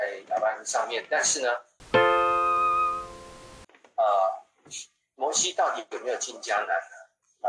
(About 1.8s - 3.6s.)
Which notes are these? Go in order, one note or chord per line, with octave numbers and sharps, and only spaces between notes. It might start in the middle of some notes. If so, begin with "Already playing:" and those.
F4 A4 C5 D#6